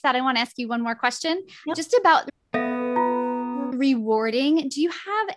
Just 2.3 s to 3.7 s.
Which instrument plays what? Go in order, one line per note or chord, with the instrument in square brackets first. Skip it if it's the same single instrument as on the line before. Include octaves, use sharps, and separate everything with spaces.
[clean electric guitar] B3 [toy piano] A4 E5 F5 [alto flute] B4
[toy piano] F4 [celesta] A#5
[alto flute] C#4